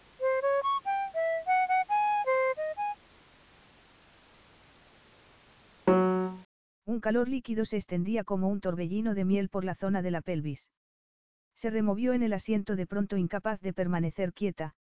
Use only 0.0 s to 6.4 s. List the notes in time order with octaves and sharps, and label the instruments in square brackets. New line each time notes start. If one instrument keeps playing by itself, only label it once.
[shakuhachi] C5
C#5
C#6
G5
E5
F#5
F#5
G#5
C5
D#5
G#5
[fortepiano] F#3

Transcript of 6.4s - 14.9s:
Un calor líquido se extendía como un torbellino de miel por la zona de la pelvis. Se removió en el asiento de pronto incapaz de permanecer quieta,